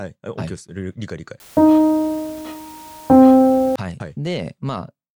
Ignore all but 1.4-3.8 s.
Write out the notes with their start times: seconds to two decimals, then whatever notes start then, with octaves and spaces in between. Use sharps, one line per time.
1.57 D#4
3.10 C4